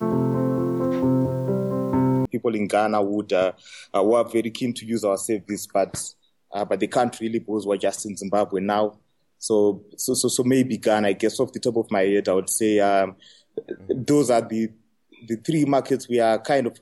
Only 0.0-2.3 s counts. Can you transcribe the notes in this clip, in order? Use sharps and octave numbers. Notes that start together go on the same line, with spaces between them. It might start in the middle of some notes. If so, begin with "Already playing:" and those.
Already playing: C3 F3 A3 C4
C3
C4
F3
C4
C3
C3
G3
C4
C3